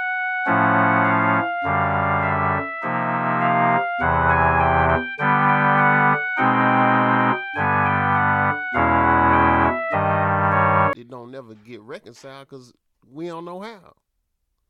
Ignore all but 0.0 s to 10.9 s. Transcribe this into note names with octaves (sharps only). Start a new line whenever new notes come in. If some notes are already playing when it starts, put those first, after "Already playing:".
Already playing: F#5
A2 F3 A3 C#4
F5
F#2 D3 G3
E5
C3 F3 A#3 D#4
F5
E2 C3 E3 F#5
G#5
G5
G5
D3 G3 B3 G5
G5
F#5
B2 G#3 C4 D#4 G5
G2 D3 G3 B3 G#5
G5
F#5
E2 B2 G#3 C#4 E4 F5
F#5
G5
E5
G2 D#3 G3 D#5
C#5